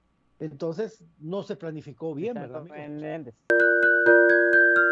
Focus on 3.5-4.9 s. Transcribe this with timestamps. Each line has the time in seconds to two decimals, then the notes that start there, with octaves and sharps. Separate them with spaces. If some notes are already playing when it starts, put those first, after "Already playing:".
Already playing: F4 A#4 D5 G6
3.60 F#6
3.83 F#6
4.06 F4 A#4 D5 G6
4.29 G#6
4.53 G6
4.76 F6